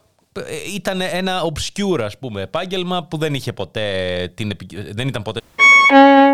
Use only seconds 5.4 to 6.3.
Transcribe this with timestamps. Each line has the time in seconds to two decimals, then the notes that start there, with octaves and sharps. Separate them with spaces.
5.59 C#6
5.92 C#4